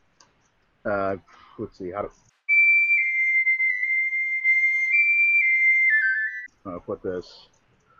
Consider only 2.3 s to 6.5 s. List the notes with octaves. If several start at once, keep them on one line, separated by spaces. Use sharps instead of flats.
D7
C7
C7
C7
B6
C7
C7
D7
C7
A6
G6
A6
B6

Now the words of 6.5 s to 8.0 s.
uh, put this